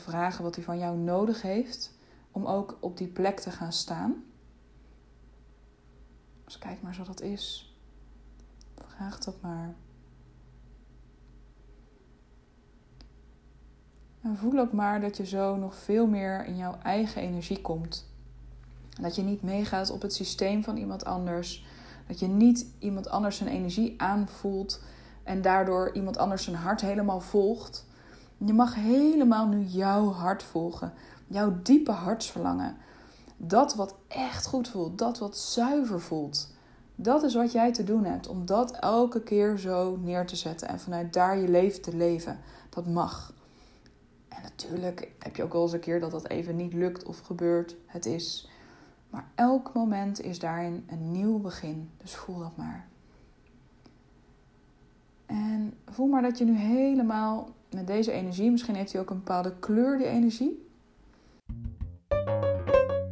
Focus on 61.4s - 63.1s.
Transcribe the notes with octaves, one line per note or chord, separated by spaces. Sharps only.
A#2
F2
F2
G2 D5
G#2 C#5
G2 C#5
F#2
F2
G2 C#5
F#2 C5
C#5